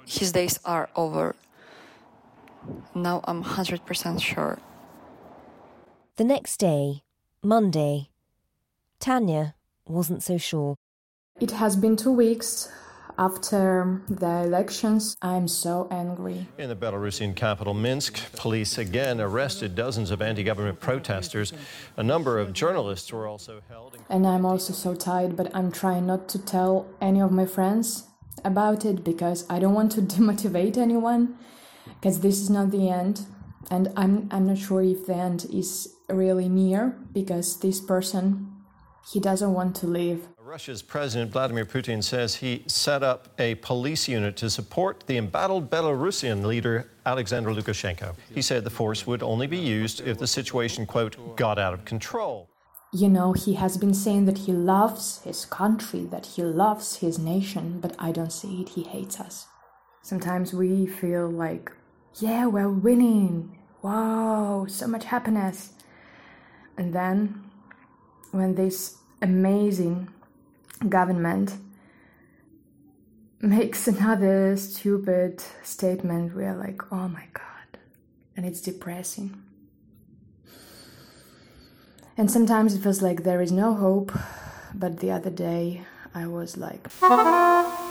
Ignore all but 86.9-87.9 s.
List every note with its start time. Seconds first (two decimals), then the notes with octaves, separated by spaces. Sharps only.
87.03 F#4
87.10 B3
87.17 A4
87.24 E4
87.32 F4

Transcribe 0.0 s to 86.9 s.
his days are over. Now I'm 100% sure. The next day, Monday, Tanya wasn't so sure. It has been two weeks after the elections, I'm so angry. In the Belarusian capital, Minsk, police again arrested dozens of anti government protesters. A number of journalists were also held. And I'm also so tired, but I'm trying not to tell any of my friends about it because I don't want to demotivate anyone because this is not the end. And I'm, I'm not sure if the end is really near because this person, he doesn't want to leave. Russia's President Vladimir Putin says he set up a police unit to support the embattled Belarusian leader Alexander Lukashenko. He said the force would only be used if the situation, quote, got out of control. You know, he has been saying that he loves his country, that he loves his nation, but I don't see it. He hates us. Sometimes we feel like, yeah, we're winning. Wow, so much happiness. And then, when this amazing government makes another stupid statement, we are like, oh my god. And it's depressing. And sometimes it feels like there is no hope, but the other day I was like,